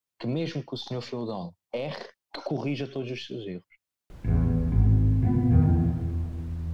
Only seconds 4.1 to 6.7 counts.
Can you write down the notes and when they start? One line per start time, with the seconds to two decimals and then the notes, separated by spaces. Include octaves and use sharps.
4.24 A1 E2
4.72 G#1
5.22 A#2 A#3 B3
5.51 E2 D#3
5.62 E2